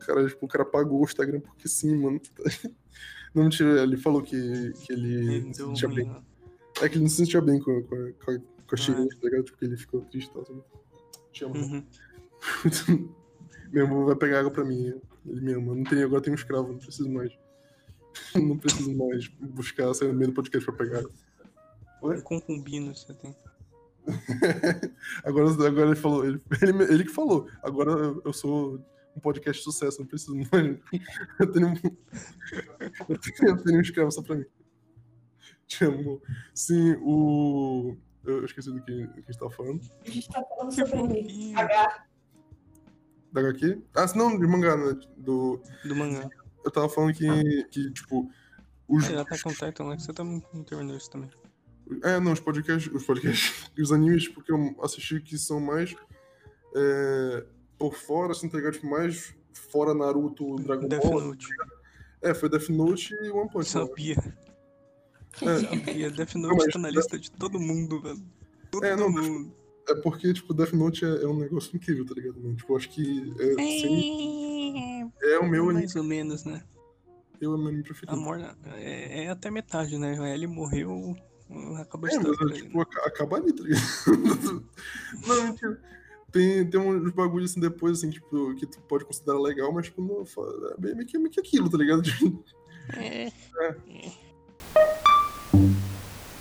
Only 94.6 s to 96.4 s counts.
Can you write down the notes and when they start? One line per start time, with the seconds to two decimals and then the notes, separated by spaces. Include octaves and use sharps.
94.76 D#5
95.06 D6
95.54 G2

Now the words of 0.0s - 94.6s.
Cara, tipo, o cara pagou o Instagram porque sim, mano. Não, mentira, ele falou que, que ele, sentia bem. É que ele não se sentia bem com, com, com, com a Shirin, ah, é. tá ligado? Tipo, ele ficou triste e tal. Te amo. Uhum. Meu irmão vai pegar água pra mim. Ele me ama. Não tem, agora tem um escravo, não preciso mais. não preciso mais buscar sair no meio do podcast pra pegar água. Oi? concubino você tem. agora, agora ele falou, ele, ele, ele, que falou. Agora eu sou um podcast de sucesso, não preciso mais. Eu tenho um, eu tenho, eu tenho um escravo só pra mim. Te amo. Sim, o. Eu esqueci do que, do que a gente tava falando. A gente tá falando sobre H. Da HQ? Ah, não, de mangá, né? Do, do mangá. Eu tava falando que, que tipo. Os... É, tá com Titan, né? Que você tá, não terminou isso também. É, não, os podcasts, os podcasts, os animes, porque eu assisti que são mais é, por fora, assim, tá ligado? Tipo, mais fora Naruto, Dragon Death Ball. Note. É, foi Death Note e One Punch Man. Sabia. É. Sabia, Death Note não, tá na lista de todo mundo, velho. Todo é, não, mundo. É porque, tipo, Death Note é, é um negócio incrível, tá ligado? Mano? Tipo, acho que. É, sim, é o meu Mais ou menos, né? Eu é o meu anime preferido. Amor, é, é até metade, né? Ele morreu. Acabou de é, mas, tipo, né? acaba ali, tá ligado? não, mentira. Tem, tem uns bagulhos assim depois, assim, tipo, que tu pode considerar legal, mas, tipo, não, é meio que, meio que aquilo, tá ligado? É. é.